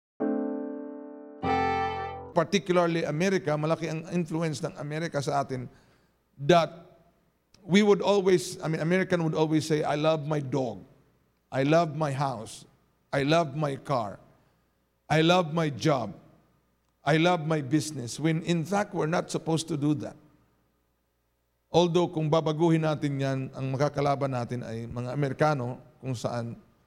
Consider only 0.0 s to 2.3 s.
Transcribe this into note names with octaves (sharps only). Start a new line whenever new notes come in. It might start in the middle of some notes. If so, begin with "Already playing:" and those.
A3 C4 D4
F1 G4 A4 F#5